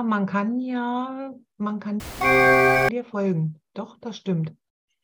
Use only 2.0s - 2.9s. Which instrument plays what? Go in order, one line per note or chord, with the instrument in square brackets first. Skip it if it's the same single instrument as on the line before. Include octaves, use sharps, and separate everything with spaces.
[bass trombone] C3 [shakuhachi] G4 [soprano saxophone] F#5 [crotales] C#6 C7 D7